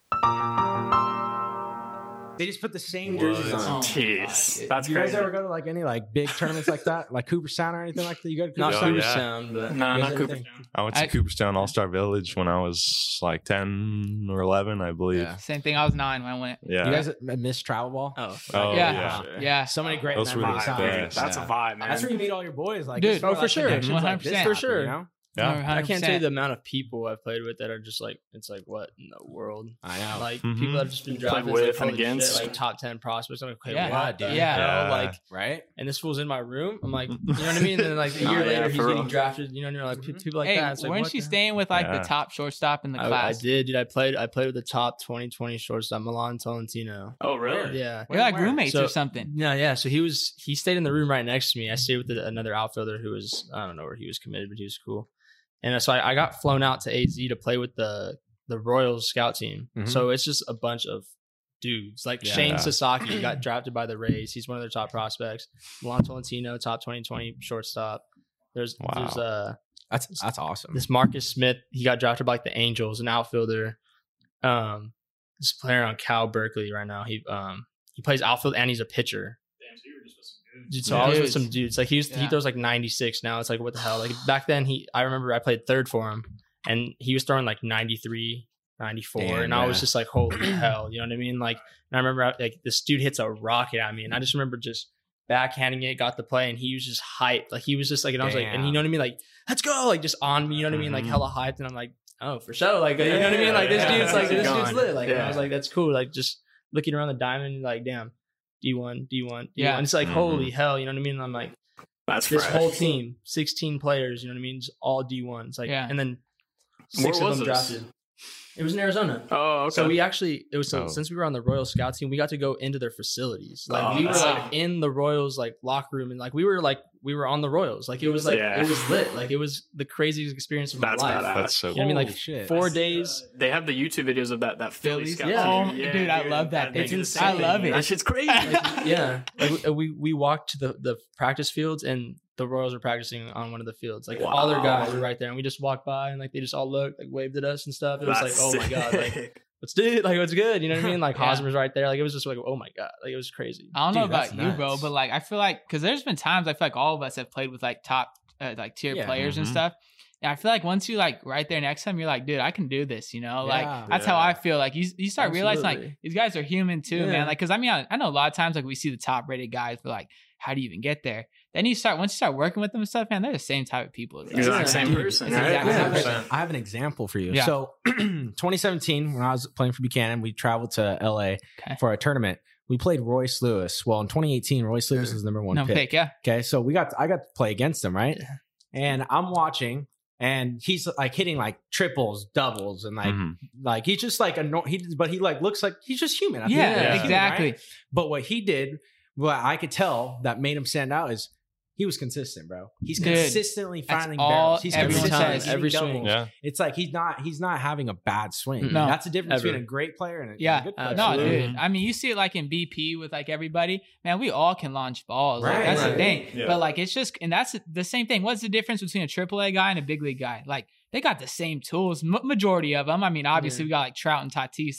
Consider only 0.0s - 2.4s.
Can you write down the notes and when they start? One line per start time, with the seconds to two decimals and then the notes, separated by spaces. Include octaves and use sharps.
0.12 E6
0.23 A#2 A#5 D6
0.40 A#2
0.58 G3 A#5 D6
0.75 A#2
0.92 A#2 C6 E6